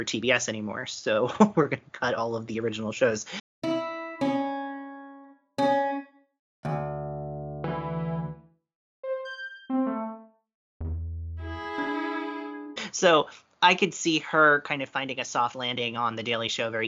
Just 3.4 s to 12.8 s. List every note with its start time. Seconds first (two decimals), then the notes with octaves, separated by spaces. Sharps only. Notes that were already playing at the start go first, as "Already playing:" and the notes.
3.63 E4
4.21 C#4
5.58 C#4
6.65 D2
7.64 E3
9.03 C5
9.25 G6
9.70 C4
9.86 A3
10.81 E2
11.42 E4 G#4
11.78 D4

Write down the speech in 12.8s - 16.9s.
So I could see her kind of finding a soft landing on the Daily Show very